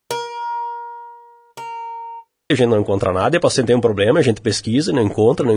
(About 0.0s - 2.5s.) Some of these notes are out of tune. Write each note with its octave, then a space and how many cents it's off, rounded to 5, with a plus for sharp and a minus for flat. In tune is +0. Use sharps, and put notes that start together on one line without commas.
A#4 +25
A#4 -15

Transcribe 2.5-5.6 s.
e a gente não encontra nada, e a paciente tem um problema, a gente pesquisa, não encontra, não